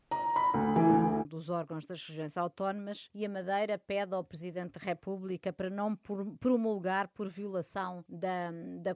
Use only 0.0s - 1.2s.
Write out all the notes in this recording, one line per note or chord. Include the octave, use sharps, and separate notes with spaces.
A#5
B5
D2
E3
D2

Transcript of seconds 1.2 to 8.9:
dos órgãos das regiões autónomas e a Madeira pede ao Presidente da República para não promulgar por violação da, da